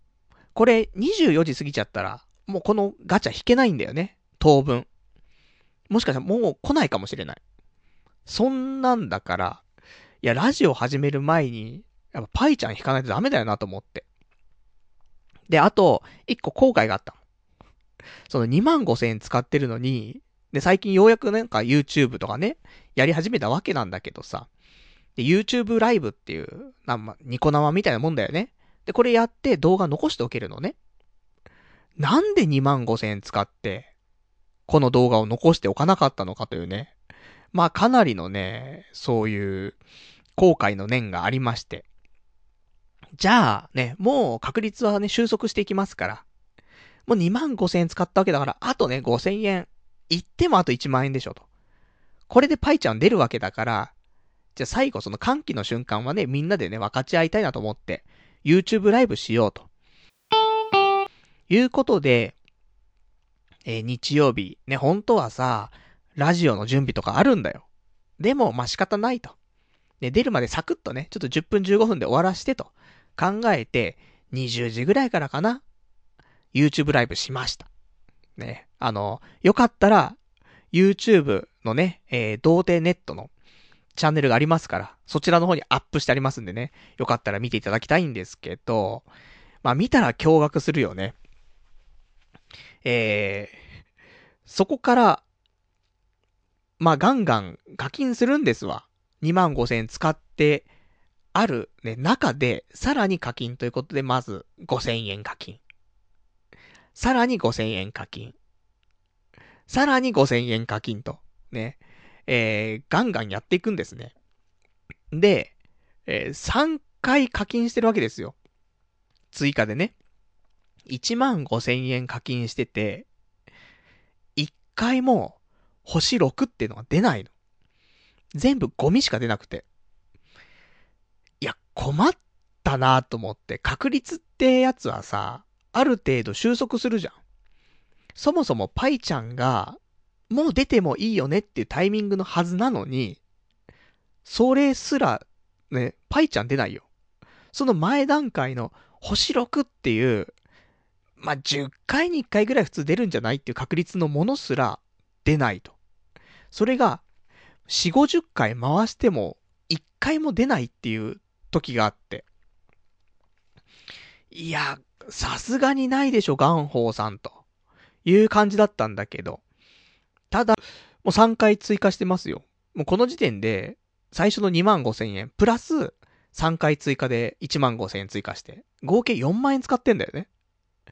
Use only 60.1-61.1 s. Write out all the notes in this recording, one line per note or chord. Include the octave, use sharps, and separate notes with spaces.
A4
G4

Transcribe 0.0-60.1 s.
これ、24時過ぎちゃったら、もうこのガチャ引けないんだよね。当分。もしかしたらもう来ないかもしれない。そんなんだから、いや、ラジオ始める前に、やっぱパイちゃん弾かないとダメだよなと思って。で、あと、一個後悔があった。その2万5千円使ってるのに、で、最近ようやくなんか YouTube とかね、やり始めたわけなんだけどさ。で、YouTube ライブっていう、なんま、ニコ生みたいなもんだよね。で、これやって動画残しておけるのね。なんで2万5千円使って、この動画を残しておかなかったのかというね。まあかなりのね、そういう後悔の念がありまして。じゃあね、もう確率はね、収束していきますから。もう2万5千円使ったわけだから、あとね、5千円。言ってもあと1万円でしょと。これでパイちゃん出るわけだから、じゃあ最後その歓喜の瞬間はね、みんなでね、分かち合いたいなと思って、YouTube ライブしようと。